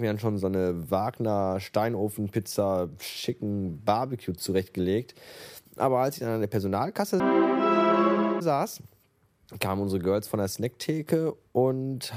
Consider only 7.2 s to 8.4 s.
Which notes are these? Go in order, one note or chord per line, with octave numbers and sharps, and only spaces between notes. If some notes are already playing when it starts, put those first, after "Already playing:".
Already playing: G3 C4 E4 G4
F3 G#3 E4 E5
C#5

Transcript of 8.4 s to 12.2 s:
saß, kamen unsere Girls von der Snacktheke und